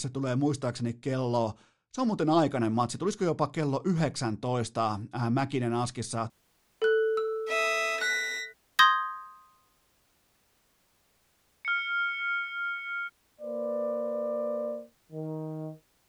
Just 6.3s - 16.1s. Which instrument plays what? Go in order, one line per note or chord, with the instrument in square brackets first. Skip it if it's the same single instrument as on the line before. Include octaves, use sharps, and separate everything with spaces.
[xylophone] A4 F#6
E6
[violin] E5 D#6
[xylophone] F#6 [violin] A#6 B6
[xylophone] C6 D#6 G6 G#6 A#6
[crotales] F6 C#7
[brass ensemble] A#3 B4 C5 D5
D#3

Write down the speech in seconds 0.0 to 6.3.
se tulee muistaakseni kello se on muuten aikainen matsi. Tulisiko jopa kello 19 äh, Mäkinen Askissa?